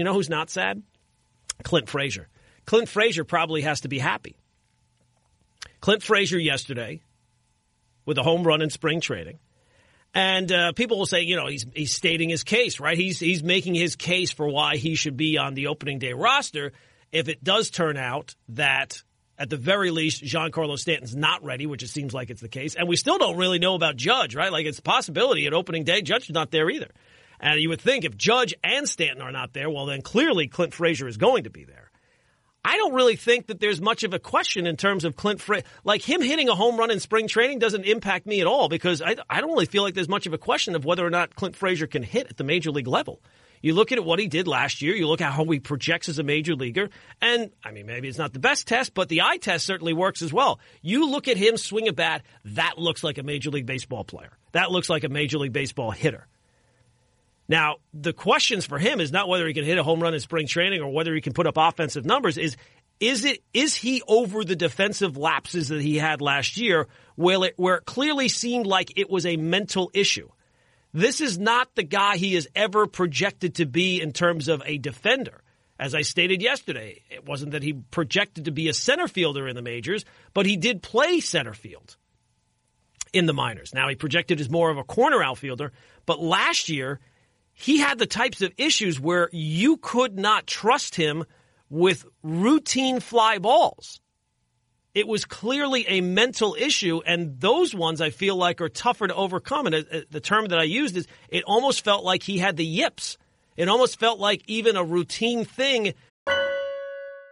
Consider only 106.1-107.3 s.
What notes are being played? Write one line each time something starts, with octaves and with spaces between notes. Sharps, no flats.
C#5 F#6 B6 F#7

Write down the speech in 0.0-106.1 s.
You know who's not sad? Clint Frazier. Clint Frazier probably has to be happy. Clint Frazier yesterday with a home run in spring training and uh, people will say, you know, he's he's stating his case, right? He's he's making his case for why he should be on the opening day roster. If it does turn out that at the very least Giancarlo Stanton's not ready, which it seems like it's the case, and we still don't really know about Judge, right? Like it's a possibility at opening day Judge is not there either. And you would think if Judge and Stanton are not there, well then clearly Clint Frazier is going to be there. I don't really think that there's much of a question in terms of Clint Frazier. Like him hitting a home run in spring training doesn't impact me at all because I, I don't really feel like there's much of a question of whether or not Clint Frazier can hit at the major league level. You look at what he did last year, you look at how he projects as a major leaguer, and I mean, maybe it's not the best test, but the eye test certainly works as well. You look at him swing a bat, that looks like a major league baseball player. That looks like a major league baseball hitter. Now, the questions for him is not whether he can hit a home run in spring training or whether he can put up offensive numbers is is it is he over the defensive lapses that he had last year where it, where it clearly seemed like it was a mental issue? This is not the guy he is ever projected to be in terms of a defender. As I stated yesterday, it wasn't that he projected to be a center fielder in the majors, but he did play center field in the minors. Now he projected as more of a corner outfielder, but last year he had the types of issues where you could not trust him with routine fly balls. It was clearly a mental issue, and those ones I feel like are tougher to overcome. And uh, the term that I used is it almost felt like he had the yips. It almost felt like even a routine thing